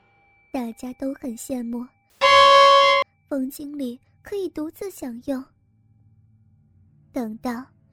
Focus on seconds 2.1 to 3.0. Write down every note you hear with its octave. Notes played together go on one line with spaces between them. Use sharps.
C#5 C6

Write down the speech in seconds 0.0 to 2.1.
大家都很羡慕，